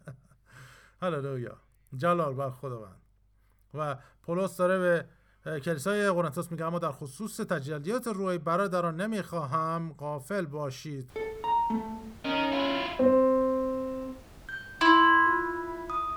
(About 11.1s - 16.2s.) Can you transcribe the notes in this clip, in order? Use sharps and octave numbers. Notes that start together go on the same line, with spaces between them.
A4
A#5
A3
C#4 D#4 A#4
E4 F4
C4
G6
E4 C6
F4
D#6